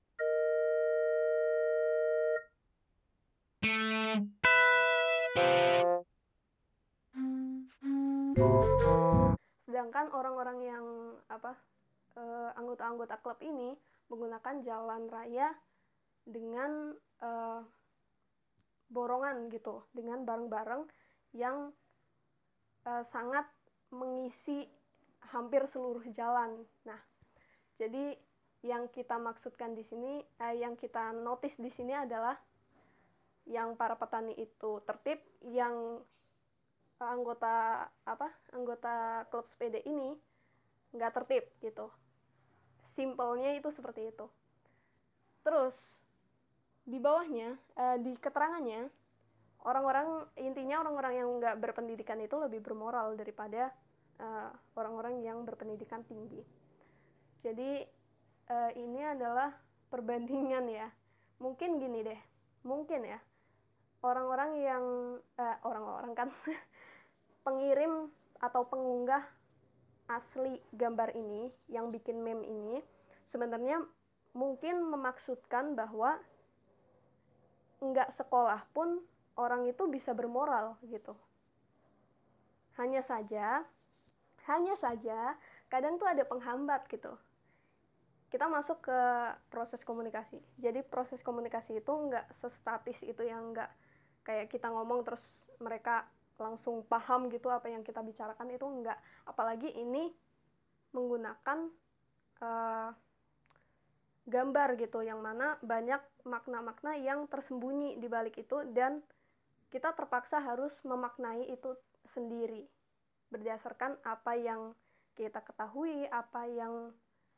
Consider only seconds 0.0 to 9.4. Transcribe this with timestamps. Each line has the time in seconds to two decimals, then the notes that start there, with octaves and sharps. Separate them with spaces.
0.19 A#4 D#5
3.63 A3
4.45 B4 E5
5.36 F3 G4 E5
7.15 C4
7.83 C#4
8.36 F#1 A2 C3 B3 F#4 C5 B5
8.61 F#1 A4
8.78 E3 A#4
9.12 B1 F#2 A2 B3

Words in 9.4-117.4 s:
Sedangkan orang-orang yang apa uh, anggota-anggota klub ini menggunakan jalan raya dengan uh, borongan gitu dengan bareng-bareng yang uh, sangat mengisi hampir seluruh jalan. Nah jadi yang kita maksudkan di sini uh, yang kita notice di sini adalah yang para petani itu tertib yang anggota apa anggota klub sepeda ini nggak tertib gitu. Simpelnya itu seperti itu. Terus di bawahnya uh, di keterangannya orang-orang intinya orang-orang yang nggak berpendidikan itu lebih bermoral daripada eh, orang-orang yang berpendidikan tinggi. Jadi uh, ini adalah perbandingan ya. Mungkin gini deh mungkin ya orang-orang yang orang orang-orang kan pengirim atau pengunggah asli gambar ini yang bikin meme ini sebenarnya mungkin memaksudkan bahwa nggak sekolah pun orang itu bisa bermoral gitu. Hanya saja hanya saja kadang tuh ada penghambat gitu. Kita masuk ke proses komunikasi. Jadi proses komunikasi itu nggak sestatis itu yang nggak kayak kita ngomong terus mereka langsung paham gitu apa yang kita bicarakan itu enggak apalagi ini menggunakan uh, gambar gitu yang mana banyak makna-makna yang tersembunyi di balik itu dan kita terpaksa harus memaknai itu sendiri berdasarkan apa yang kita ketahui, apa yang